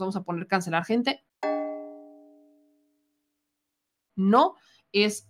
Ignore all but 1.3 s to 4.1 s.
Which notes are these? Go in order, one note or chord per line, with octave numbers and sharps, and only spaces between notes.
D4 G#4 D#5 F#5 G5 A#5